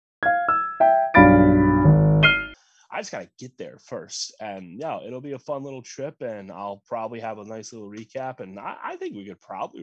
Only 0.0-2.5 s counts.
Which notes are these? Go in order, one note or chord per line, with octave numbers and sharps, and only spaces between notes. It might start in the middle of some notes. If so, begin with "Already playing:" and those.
F5 G#6
E6
E5 G5
B1 G2 F5 B5 A6 D7
G#1
F6 C7 D#7 G7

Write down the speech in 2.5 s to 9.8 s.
I just got to get there first. And yeah, it'll be a fun little trip, and I'll probably have a nice little recap. And I, I think we could probably